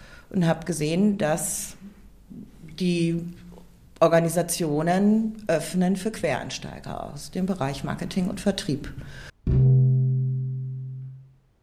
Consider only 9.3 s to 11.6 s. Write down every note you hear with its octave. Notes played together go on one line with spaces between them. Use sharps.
C3 A3